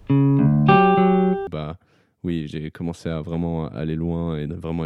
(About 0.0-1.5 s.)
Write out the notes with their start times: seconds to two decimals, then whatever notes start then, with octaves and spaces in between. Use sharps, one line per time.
0.10 C#3
0.39 D2
0.68 F#3 G4
0.97 F#3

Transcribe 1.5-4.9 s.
bah oui, j'ai commencé à vraiment aller loin et de vraiment